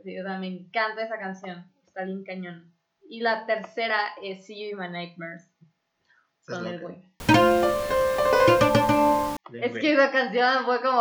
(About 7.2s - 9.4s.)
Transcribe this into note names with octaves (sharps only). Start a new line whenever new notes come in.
D#4
F4 C5
D5
C5
D5
C5
B4
C5
F4
D4
D4
D4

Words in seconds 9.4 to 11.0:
Es que esa canción fue como.